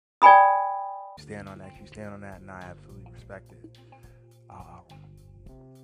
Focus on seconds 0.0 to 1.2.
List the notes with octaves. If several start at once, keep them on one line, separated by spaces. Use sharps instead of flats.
D5 G5 G#5 B5 D#6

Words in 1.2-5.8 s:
stand on that, you stand on that, and I absolutely respect it. Um,